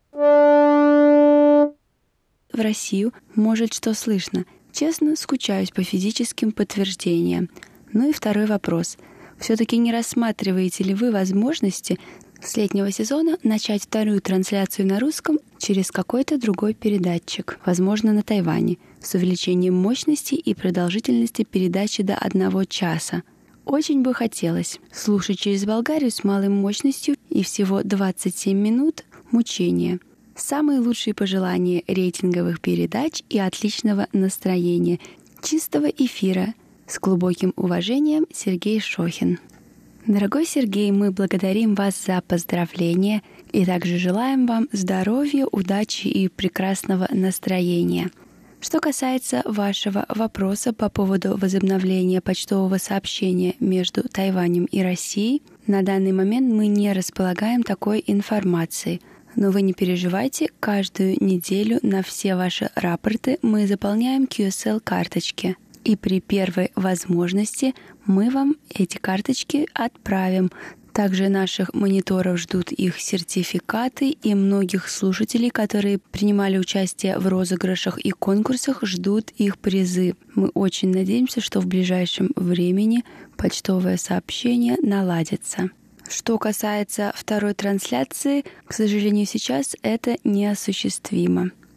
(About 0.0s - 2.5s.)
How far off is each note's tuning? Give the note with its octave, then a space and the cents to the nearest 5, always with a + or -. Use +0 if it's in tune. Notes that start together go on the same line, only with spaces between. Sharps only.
D4 -5